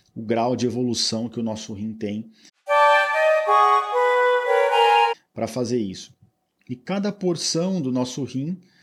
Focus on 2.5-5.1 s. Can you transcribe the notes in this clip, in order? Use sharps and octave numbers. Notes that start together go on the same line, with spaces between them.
D5 G5 A5
D#5
G#4 F#5 C#6 D#6
B4
A#4 B4 C#5 G5
A#4 G#5 A#5 C6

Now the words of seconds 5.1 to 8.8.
para fazer isso. E cada porção do nosso rim